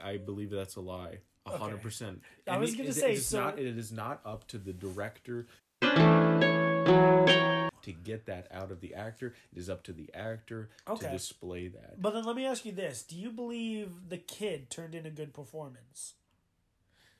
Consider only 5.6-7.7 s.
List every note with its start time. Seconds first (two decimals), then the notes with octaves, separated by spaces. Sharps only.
5.82 C#4 D4 B4 C5
5.96 E3 A3
6.41 C#5
6.86 E3 F#3
7.27 C#5 G5 A#5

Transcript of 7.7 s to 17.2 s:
to get that out of the actor. It is up to the actor Okay. to display that. But then let me ask you this: Do you believe the kid turned in a good performance?